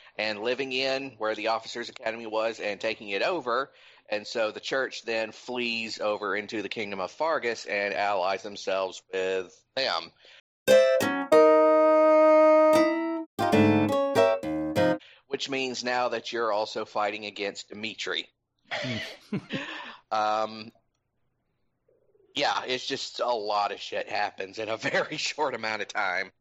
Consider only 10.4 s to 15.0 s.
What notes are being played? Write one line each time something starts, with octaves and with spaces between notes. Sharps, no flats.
C5 D5 E5
F#3 C#4
D#4 A#4
E4 A#5
D#4 F4 G4
G#2 D3 A3 D4
C#4 C#5
G4 A#4 C#5 E5
D#2
C3 F3 D#4